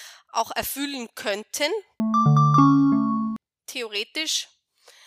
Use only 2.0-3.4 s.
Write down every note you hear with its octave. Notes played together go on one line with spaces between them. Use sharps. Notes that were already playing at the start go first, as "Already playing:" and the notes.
Already playing: A3
D6
D3
D6
D6
C#4 C#6
A3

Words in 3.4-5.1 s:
theoretisch.